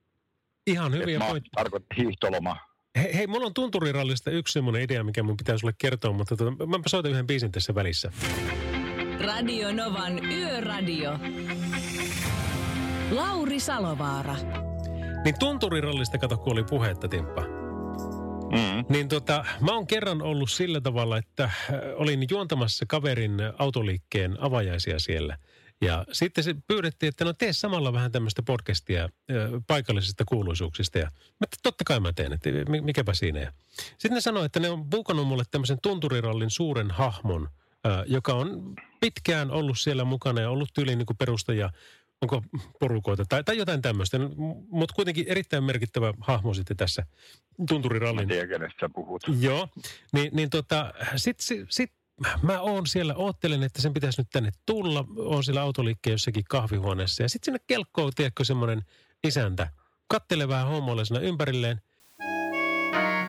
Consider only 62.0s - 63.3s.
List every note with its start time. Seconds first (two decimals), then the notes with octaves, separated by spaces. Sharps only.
62.20 G2 E4 G#5
62.52 C#5
62.93 F#3 D#4 F4 A#4 F#5